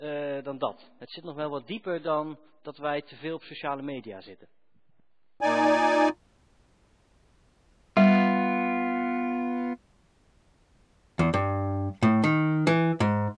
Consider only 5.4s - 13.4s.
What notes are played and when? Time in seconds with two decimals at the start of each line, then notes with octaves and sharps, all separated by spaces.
5.41 A#2 D#4 D5 G#5
7.97 G3 B3 F4
11.19 E2
11.34 G2
12.03 A2
12.24 D#3
12.67 E3
13.00 G#2